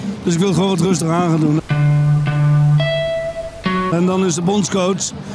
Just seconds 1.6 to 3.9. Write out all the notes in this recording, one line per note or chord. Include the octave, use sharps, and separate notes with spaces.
D3
D3
E5
F#3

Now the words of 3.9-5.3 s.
En dan is de bondscoach.